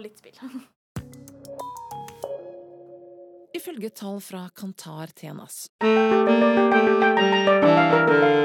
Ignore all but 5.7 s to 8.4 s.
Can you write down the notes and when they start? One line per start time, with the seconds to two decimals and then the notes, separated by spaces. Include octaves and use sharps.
5.81 A3 A#5
5.97 G5
6.11 G4
6.27 A#3 D5
6.42 D5
6.57 G4
6.72 A3 G5
6.87 G4
7.02 G5
7.17 G3 A#5
7.32 A#5
7.47 D5
7.62 E3 D4
7.77 F5
7.93 A#4
8.08 D3 A#4
8.22 F5